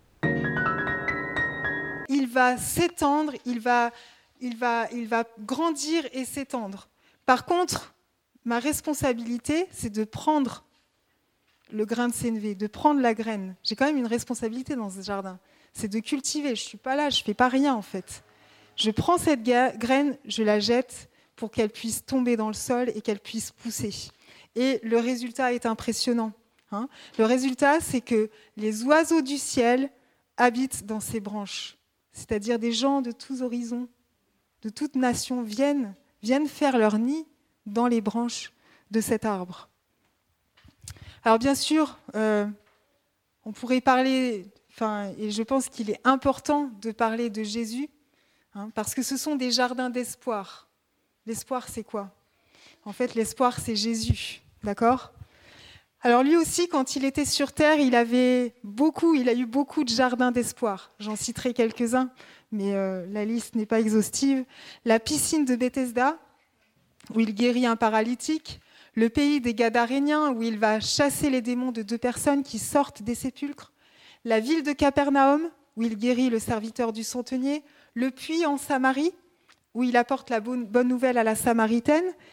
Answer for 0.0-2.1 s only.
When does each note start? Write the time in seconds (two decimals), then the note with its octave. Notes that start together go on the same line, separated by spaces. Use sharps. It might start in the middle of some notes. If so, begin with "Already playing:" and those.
0.23 D#2 C#3 F#3 A#3 A#6
0.44 G#6
0.57 F#6
0.66 E6
0.78 G#6
0.87 A#6
1.08 B6
1.36 A#6
1.64 G#6